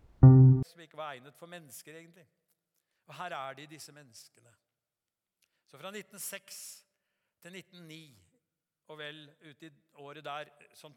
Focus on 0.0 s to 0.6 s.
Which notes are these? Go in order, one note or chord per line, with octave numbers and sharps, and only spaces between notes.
C3